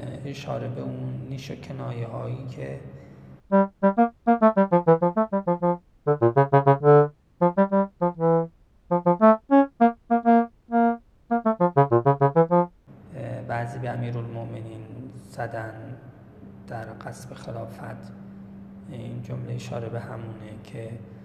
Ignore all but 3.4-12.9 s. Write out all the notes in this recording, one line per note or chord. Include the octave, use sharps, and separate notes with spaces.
G3
G3
A#3
A#3
A3
G3
F3
E3
F3
A3
G3
F3
F3
D3
A#2
C#3
C#3
C#3
D3
F3
G3
G3
F3
E3
F3
F3
A3
C#4
A#3
A#3
A#3
A#3
A#3
A3
F3
C#3
A#2
C#3
C#3
E3
F3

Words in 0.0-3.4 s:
اشاره به اون نیش و کنایه هایی که